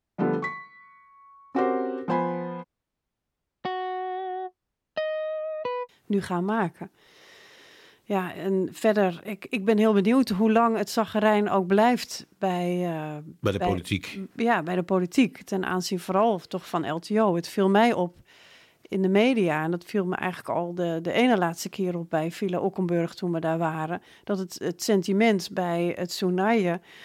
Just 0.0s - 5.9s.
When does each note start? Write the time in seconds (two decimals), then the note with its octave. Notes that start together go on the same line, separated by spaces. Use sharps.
0.18 D3 F3 G3 A3 B3
0.42 C#6 B6
1.55 C4 C#4 F#4 G4 A#4 C5
2.08 F3 B3 C5 G#5 B5
3.65 F#4
4.97 D#5
5.65 B4